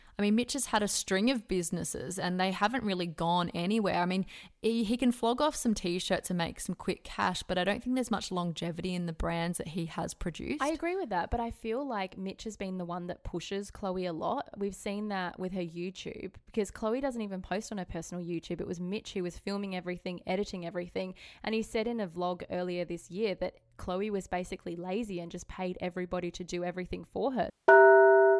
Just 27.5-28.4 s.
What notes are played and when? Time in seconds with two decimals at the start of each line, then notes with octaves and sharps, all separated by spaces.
27.68 G4 E5 A#5 F#6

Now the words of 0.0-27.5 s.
I mean, Mitch has had a string of businesses and they haven't really gone anywhere. I mean, he, he can flog off some t shirts and make some quick cash, but I don't think there's much longevity in the brands that he has produced. I agree with that, but I feel like Mitch has been the one that pushes Chloe a lot. We've seen that with her YouTube because Chloe doesn't even post on her personal YouTube. It was Mitch who was filming everything, editing everything. And he said in a vlog earlier this year that Chloe was basically lazy and just paid everybody to do everything for her.